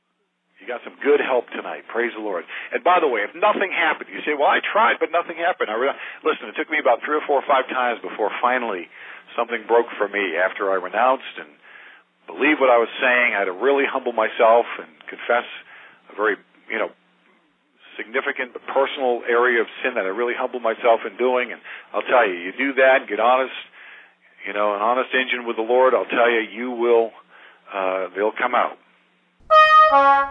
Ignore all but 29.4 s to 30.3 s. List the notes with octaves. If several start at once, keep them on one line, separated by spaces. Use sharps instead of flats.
D#5
C#4